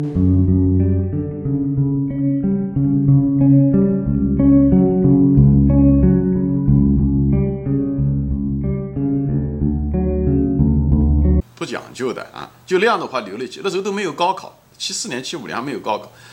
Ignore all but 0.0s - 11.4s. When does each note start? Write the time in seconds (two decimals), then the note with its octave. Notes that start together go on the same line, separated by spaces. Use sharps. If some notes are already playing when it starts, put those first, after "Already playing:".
Already playing: D3
0.15 F#2
0.48 F#2
0.80 G3
1.13 D3
1.45 C#3
1.77 C#3
2.11 C#4
2.44 G3
2.76 C#3
3.08 C#3
3.41 C#4
3.74 G3
4.06 C#2
4.40 C#4
4.72 F#3
5.04 C#3
5.37 C#2
5.70 C#4
6.03 F#3
6.36 C#3
6.68 C#2
7.00 C#2
7.33 G3
7.66 C#3
7.98 C#2
8.31 C#2
8.64 G3
8.96 C#3
9.29 D2
9.61 D2
9.94 F#3
10.27 C#3
10.59 D2
10.92 D2
11.25 F#3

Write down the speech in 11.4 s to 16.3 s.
不讲究的啊，就那样的话留了级。那时候都没有高考，七四年、七五年还没有高考，